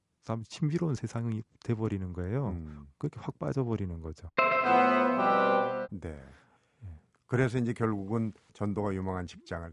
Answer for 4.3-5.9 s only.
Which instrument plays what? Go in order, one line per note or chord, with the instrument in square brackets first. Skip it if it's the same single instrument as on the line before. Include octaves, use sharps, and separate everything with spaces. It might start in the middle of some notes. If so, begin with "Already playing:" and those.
[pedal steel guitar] C5 E5
C5 E5
[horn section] A2 F3 B3 [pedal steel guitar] C5 E5
[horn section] B2 G3 C4 G4 B4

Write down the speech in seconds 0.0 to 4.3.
참 신비로운 세상이 돼 버리는 거예요. 음, 그렇게 확 빠져 버리는 거죠.